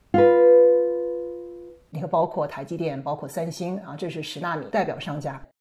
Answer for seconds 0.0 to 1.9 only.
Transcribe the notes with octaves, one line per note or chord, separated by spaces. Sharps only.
F4 B4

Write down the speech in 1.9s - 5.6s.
你看，包括台积电、包括三星啊，这是十纳米代表商家。